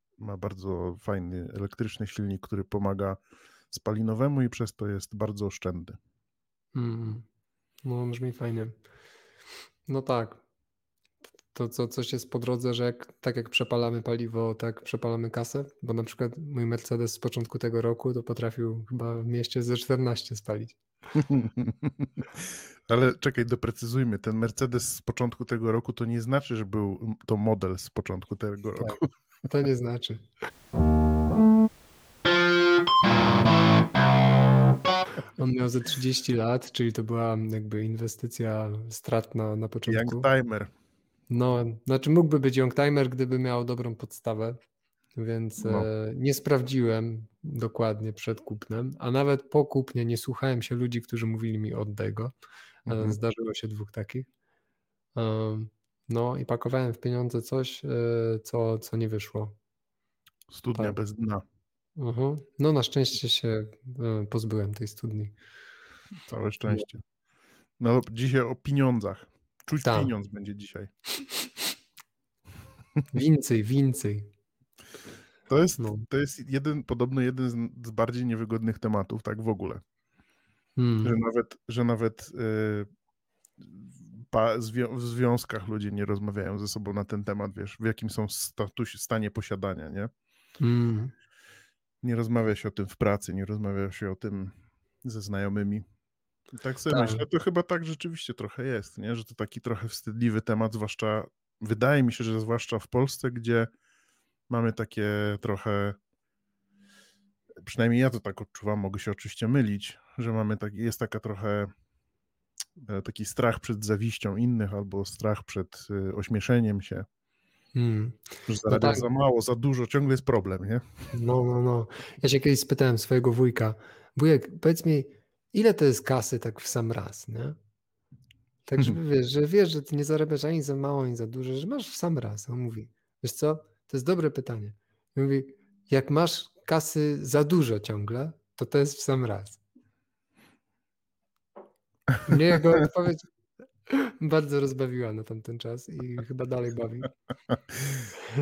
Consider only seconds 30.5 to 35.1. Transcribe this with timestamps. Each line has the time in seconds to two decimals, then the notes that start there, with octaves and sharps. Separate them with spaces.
30.74 D#2
31.34 A3
32.25 F3
32.88 C6
33.04 G2 A#2
33.45 A2 E3
33.95 C2
34.85 C#5 F#5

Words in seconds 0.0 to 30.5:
ma bardzo fajny elektryczny silnik, który pomaga spalinowemu i przez to jest bardzo oszczędny. Mm. No, brzmi fajnie. No tak. To co, coś jest po drodze, że jak, tak jak przepalamy paliwo, tak przepalamy kasę, bo na przykład mój Mercedes z początku tego roku to potrafił chyba w mieście ze 14 spalić. Ale czekaj, doprecyzujmy. Ten Mercedes z początku tego roku to nie znaczy, że był to model z początku tego tak, roku. To nie znaczy.